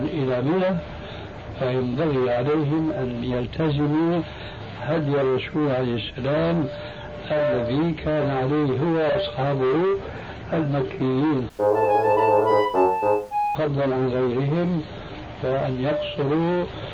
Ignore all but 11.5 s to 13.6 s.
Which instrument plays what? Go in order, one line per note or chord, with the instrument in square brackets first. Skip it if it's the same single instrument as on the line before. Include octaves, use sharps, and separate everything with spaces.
[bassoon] G#2
[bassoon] A2 [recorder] A5
[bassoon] G#2
[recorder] G#5
[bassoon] A2
[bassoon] G#2 [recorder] A5
[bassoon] A2 [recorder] B5
[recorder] A5
[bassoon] G#2
A2
[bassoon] G#2 [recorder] B5
[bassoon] F#2 [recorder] A5
[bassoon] G#2
[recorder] G#5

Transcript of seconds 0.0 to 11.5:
إلى منى فينبغي عليهم أن يلتزموا هدي الرسول عليه السلام الذي كان عليه هو أصحابه المكيين